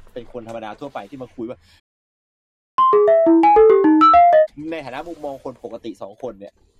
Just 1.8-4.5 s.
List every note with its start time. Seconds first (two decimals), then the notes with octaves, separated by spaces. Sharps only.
2.78 C6
2.93 G#4
3.08 E5
3.26 E4
3.43 G#5
3.56 A4
3.70 G4
3.84 D#4
4.01 E6
4.14 F5
4.33 D#5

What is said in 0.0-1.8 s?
เป็นคนธรรมดาทั่วไปที่มาคุยว่า